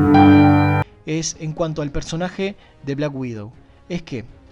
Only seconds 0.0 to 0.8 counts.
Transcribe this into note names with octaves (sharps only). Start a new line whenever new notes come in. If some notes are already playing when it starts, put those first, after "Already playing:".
Already playing: G2 D3
G5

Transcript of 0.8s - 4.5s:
Es en cuanto al personaje de Black Widow. Es que